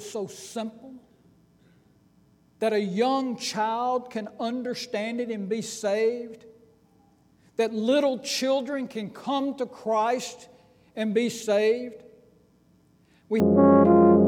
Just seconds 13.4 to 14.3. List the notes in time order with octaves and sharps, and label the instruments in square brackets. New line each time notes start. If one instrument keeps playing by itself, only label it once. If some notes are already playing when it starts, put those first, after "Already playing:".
Already playing: [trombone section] F#2 F3 G#3
C#4
F4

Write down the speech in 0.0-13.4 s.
is so simple that a young child can understand it and be saved, that little children can come to Christ and be saved. We